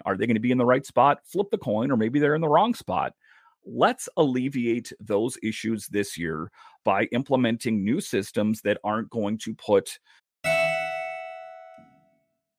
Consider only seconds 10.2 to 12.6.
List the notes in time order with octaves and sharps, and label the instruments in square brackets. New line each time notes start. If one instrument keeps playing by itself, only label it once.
[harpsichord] E5 F#5